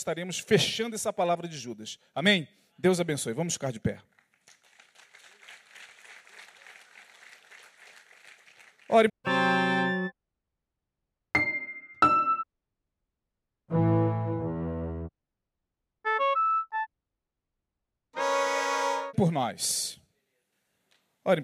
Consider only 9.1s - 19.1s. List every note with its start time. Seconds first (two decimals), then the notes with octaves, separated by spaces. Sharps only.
9.27 C3 F#3 C5 G5 A6
11.35 C7
12.02 E6
13.71 A2 E3
14.39 E2
16.05 A4
16.19 C#5
16.35 E6
16.73 A5
18.16 C#4 A#4 B4 C#5 D#5